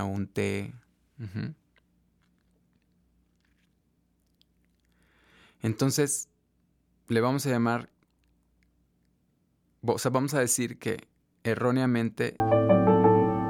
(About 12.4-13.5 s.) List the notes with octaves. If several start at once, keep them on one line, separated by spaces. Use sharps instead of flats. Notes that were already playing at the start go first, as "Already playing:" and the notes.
Already playing: A2 G5
A2 D5
F#3 D5
F#3 A4
A2 A4
A2